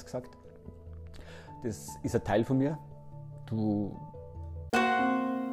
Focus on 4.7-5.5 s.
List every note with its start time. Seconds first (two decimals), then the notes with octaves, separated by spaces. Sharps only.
4.73 A#3 F#4 C5 F#5
4.99 C4